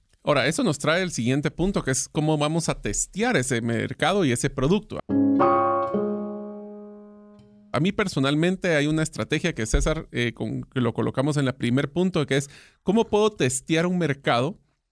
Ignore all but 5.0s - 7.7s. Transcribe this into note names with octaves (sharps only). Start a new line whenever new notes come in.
G#2 C#4
F4 C#5 G5 C#6 D#6
G#3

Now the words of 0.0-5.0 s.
Ahora, eso nos trae el siguiente punto, que es cómo vamos a testear ese mercado y ese producto.